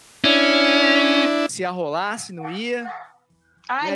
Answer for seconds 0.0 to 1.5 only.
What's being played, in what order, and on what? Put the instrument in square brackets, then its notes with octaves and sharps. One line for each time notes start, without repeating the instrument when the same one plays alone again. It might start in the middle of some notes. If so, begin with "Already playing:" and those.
[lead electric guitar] C#4 [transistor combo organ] D4 E4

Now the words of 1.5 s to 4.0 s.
se ia rolar, se não ia. Ai,